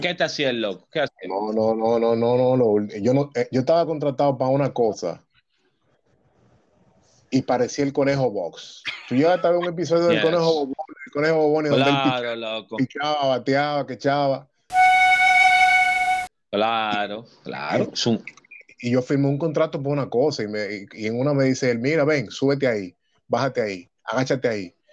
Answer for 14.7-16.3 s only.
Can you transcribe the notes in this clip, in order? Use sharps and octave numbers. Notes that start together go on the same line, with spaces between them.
F#5